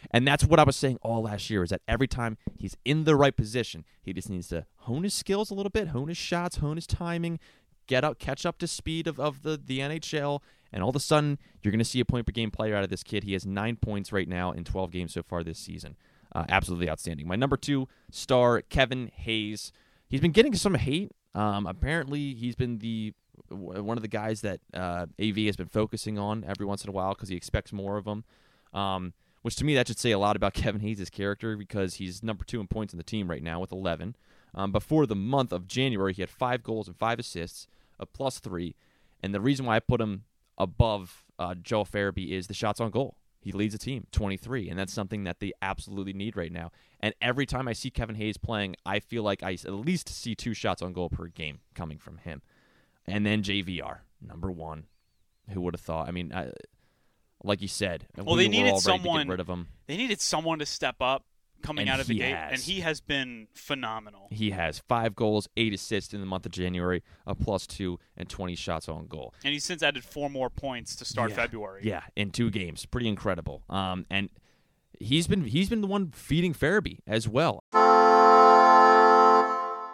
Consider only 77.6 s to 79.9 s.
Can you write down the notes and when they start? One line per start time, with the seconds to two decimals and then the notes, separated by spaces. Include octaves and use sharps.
77.74 A3 C4 F4 A4